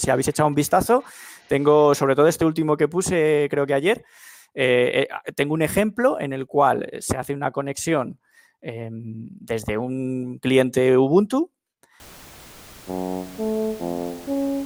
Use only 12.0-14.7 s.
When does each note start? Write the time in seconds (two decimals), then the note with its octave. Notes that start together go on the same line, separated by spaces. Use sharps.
12.88 F#2
13.39 A3
13.80 F2
14.27 C#4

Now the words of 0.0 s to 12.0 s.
habéis echado un vistazo, tengo sobre todo este último que puse, creo que ayer, eh, tengo un ejemplo en el cual se hace una conexión em, desde un cliente Ubuntu